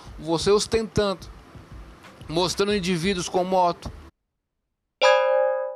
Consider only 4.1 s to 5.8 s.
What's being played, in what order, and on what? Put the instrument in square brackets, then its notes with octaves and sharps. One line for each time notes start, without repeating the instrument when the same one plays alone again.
[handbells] C5 D5 G#5 B5 D#6 G#6